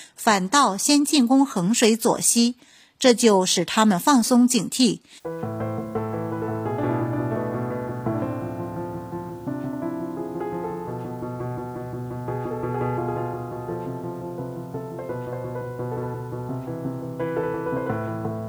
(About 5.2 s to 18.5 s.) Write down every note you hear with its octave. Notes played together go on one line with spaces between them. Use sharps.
E3 B4
A2
A2 C5
A2
A2 A4
E3
E3 B4
A4
A2
B2 G#4
B2 D4
E4
B2
D4
B2
A3
B2 B3
B2
B2
B2
A2 E4
D4
A2 C4
D4
F3
F3
F3
F3
F3
F3
C3 D4
C3
D4
F3 E4
F3
F3 G#4
F3
G#4
F3
A4
F3
B2
B2
B2
B2
B2
B2
B2
B2
B2 G#4
B2
A4
B2
G#4
B2
B2 F4
G#4
B2 F4
B2
B2
F3 A4
C3
F3
F3
C3 B4
F3
C3 A4
F3
C5
B2 B4
B2
C5
B2
B4
B2
B2 B4
A4
B2
B4
B2
B2
C3
E3
C3
E3
E3 B4
E3 A4
B4
E3
B4
C3 C5
A2 B4
E3
A2